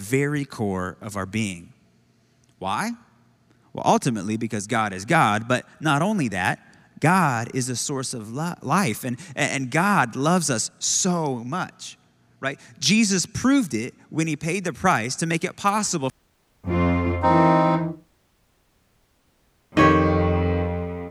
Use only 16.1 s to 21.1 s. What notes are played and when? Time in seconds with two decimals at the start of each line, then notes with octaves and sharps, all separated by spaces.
16.66 F2 C4 F4
17.23 D#3 E3 C4 D#4
19.77 F2 D#3 G4 C#5 D#5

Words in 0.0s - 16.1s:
very core of our being. Why? Well, ultimately, because God is God, but not only that, God is a source of life, and, and God loves us so much right? Jesus proved it when he paid the price to make it possible